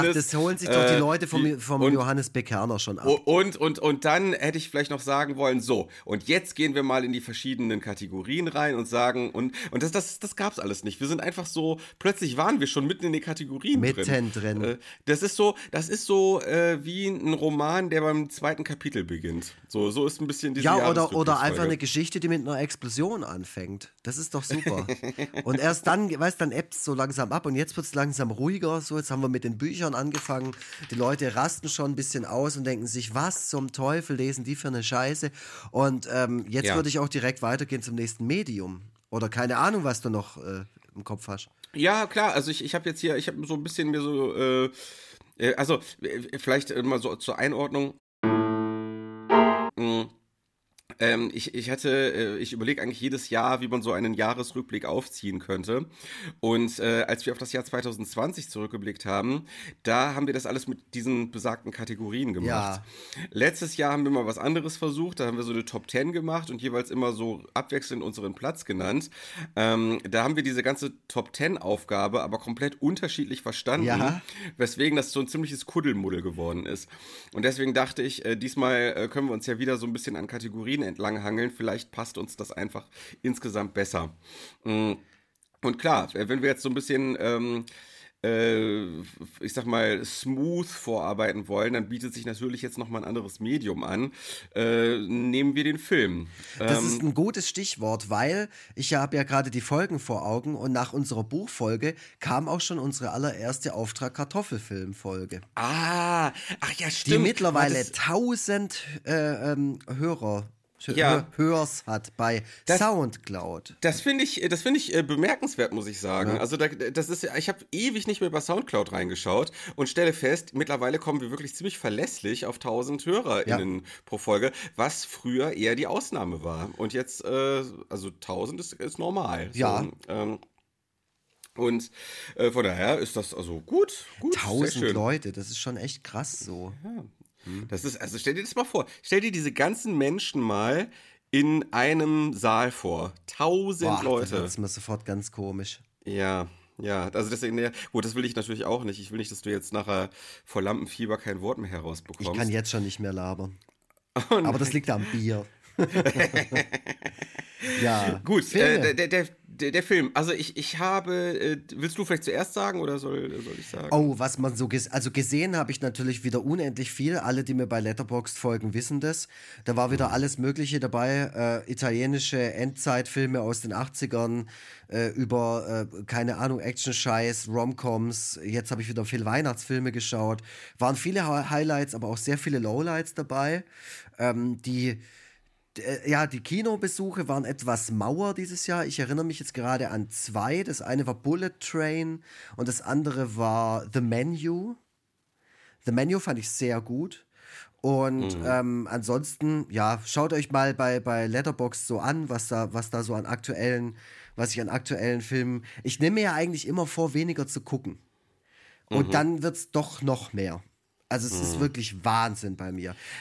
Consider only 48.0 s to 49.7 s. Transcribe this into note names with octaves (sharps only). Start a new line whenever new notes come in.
A2
G4 G#4 A#4 E5 A#5 C6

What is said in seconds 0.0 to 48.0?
Ach, das holen sich doch die äh, Leute vom, vom und, Johannes Bekerner schon ab. Und, und, und dann hätte ich vielleicht noch sagen wollen, so, und jetzt gehen wir mal in die verschiedenen Kategorien rein und sagen, und, und das, das, das gab's alles nicht. Wir sind einfach so, plötzlich waren wir schon mitten in den Kategorien mitten drin. drin. Äh, das ist so, das ist so äh, wie ein Roman, der beim zweiten Kapitel beginnt. So, so ist ein bisschen diese Ja, oder, oder einfach eine Geschichte, die mit einer Explosion anfängt. Das ist doch super. und erst dann, weißt dann ebbt so langsam ab und jetzt wird's langsam ruhiger. So, jetzt haben wir mit den Büchern angefangen. Die Leute rasten schon ein bisschen aus und denken sich, was zum Teufel lesen die für eine Scheiße? Und ähm, jetzt ja. würde ich auch direkt weitergehen zum nächsten Medium. Oder keine Ahnung, was du noch äh, im Kopf hast. Ja, klar. Also ich, ich habe jetzt hier, ich habe so ein bisschen mir so, äh, äh also äh, vielleicht mal so zur Einordnung.